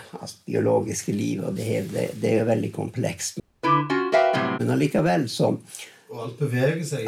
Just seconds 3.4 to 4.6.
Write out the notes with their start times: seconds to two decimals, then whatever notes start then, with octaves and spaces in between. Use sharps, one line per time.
3.63 D3 E4 B4
3.90 C#4 F4 F#4
4.12 F#4 A#4 B4 E5 F5 G5
4.33 A2 C3 F#3 G3 B3